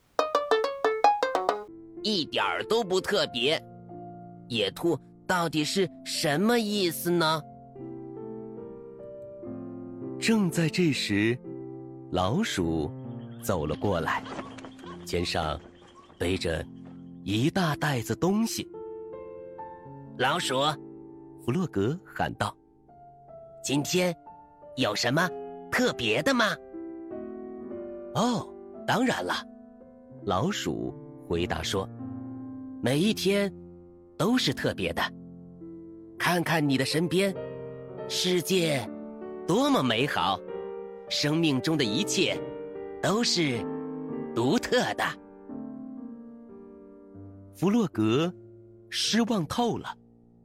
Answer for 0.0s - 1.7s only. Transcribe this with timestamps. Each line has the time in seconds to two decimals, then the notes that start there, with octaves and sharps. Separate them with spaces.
0.19 D#5
0.35 D5
0.51 A4
0.64 C#5
0.84 A4
1.04 G#5
1.23 C5
1.35 F#3
1.49 G#3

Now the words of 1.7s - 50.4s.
一点儿都不特别。”野兔。到底是什么意思呢？正在这时，老鼠走了过来，肩上背着一大袋子东西。老鼠，弗洛格喊道：“今天有什么特别的吗？”“哦，当然了。”老鼠回答说：“每一天都是特别的。看看你的身边，世界多么美好，生命中的一切都是独特的。”弗洛格失望透了，